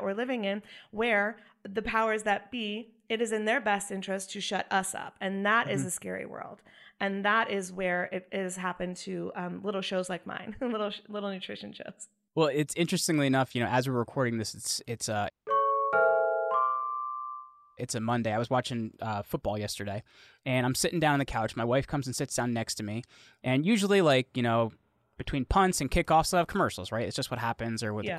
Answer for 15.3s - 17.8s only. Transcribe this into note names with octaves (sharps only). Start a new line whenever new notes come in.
A4 C#5 C#6
A4 A#4 C5 E5 G#5 F6
C6 D6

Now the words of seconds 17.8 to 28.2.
it's a Monday. I was watching uh, football yesterday, and I'm sitting down on the couch. My wife comes and sits down next to me, and usually, like you know, between punts and kickoffs, they'll have commercials, right? It's just what happens, or with Yeah.